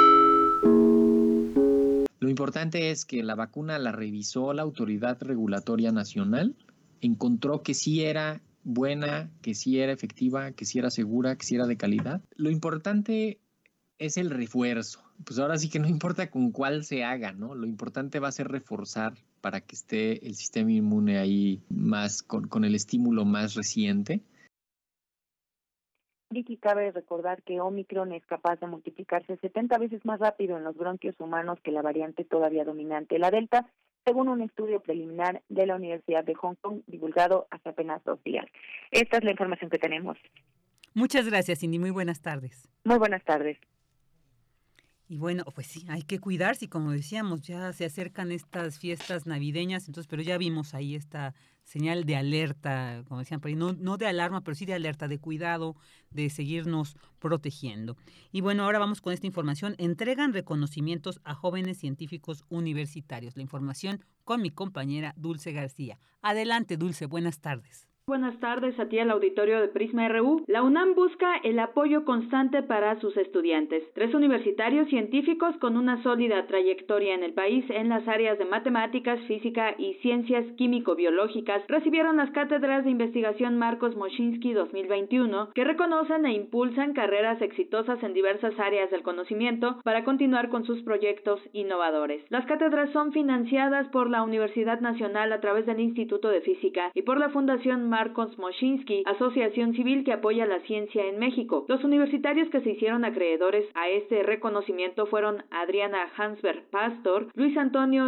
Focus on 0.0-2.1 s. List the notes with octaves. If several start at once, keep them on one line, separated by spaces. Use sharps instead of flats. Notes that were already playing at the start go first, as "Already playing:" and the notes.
Already playing: C#4 E4 G#4 E6
A#3 E4 G#4
C#4 G#4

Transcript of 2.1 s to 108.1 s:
Lo importante es que la vacuna la revisó la Autoridad Regulatoria Nacional, encontró que sí era buena, que sí era efectiva, que sí era segura, que sí era de calidad. Lo importante es el refuerzo. Pues ahora sí que no importa con cuál se haga, ¿no? Lo importante va a ser reforzar para que esté el sistema inmune ahí más con, con el estímulo más reciente. Vicky, cabe recordar que Omicron es capaz de multiplicarse 70 veces más rápido en los bronquios humanos que la variante todavía dominante, la Delta, según un estudio preliminar de la Universidad de Hong Kong divulgado hace apenas dos días. Esta es la información que tenemos. Muchas gracias, Cindy. Muy buenas tardes. Muy buenas tardes. Y bueno, pues sí, hay que cuidarse como decíamos, ya se acercan estas fiestas navideñas, entonces, pero ya vimos ahí esta señal de alerta, como decían por ahí, no, no de alarma, pero sí de alerta, de cuidado, de seguirnos protegiendo. Y bueno, ahora vamos con esta información. Entregan reconocimientos a jóvenes científicos universitarios. La información con mi compañera Dulce García. Adelante, Dulce, buenas tardes. Buenas tardes a ti al auditorio de Prisma RU. La UNAM busca el apoyo constante para sus estudiantes. Tres universitarios científicos con una sólida trayectoria en el país en las áreas de matemáticas, física y ciencias químico-biológicas recibieron las cátedras de investigación Marcos Moschinsky 2021 que reconocen e impulsan carreras exitosas en diversas áreas del conocimiento para continuar con sus proyectos innovadores. Las cátedras son financiadas por la Universidad Nacional a través del Instituto de Física y por la Fundación Marcos Moschinsky, asociación civil que apoya la ciencia en México. Los universitarios que se hicieron acreedores a este reconocimiento fueron Adriana Hansberg Pastor, Luis Antonio